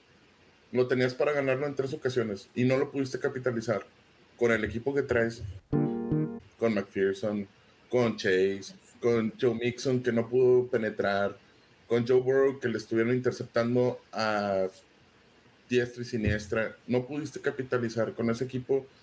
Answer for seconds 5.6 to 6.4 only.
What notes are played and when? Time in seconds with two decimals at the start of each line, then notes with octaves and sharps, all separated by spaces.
5.72 A#2 D3 G3 A#3 F4 G#4
6.11 D#3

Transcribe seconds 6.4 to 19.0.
con McPherson, con Chase, con Joe Mixon que no pudo penetrar, con Joe Burrow que le estuvieron interceptando a diestra y siniestra. No pudiste capitalizar con ese equipo